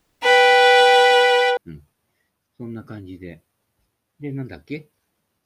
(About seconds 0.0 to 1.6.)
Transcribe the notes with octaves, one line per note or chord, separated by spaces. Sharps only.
B4 G5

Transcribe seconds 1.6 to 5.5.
うん。そんな感じで。で、なんだっけ？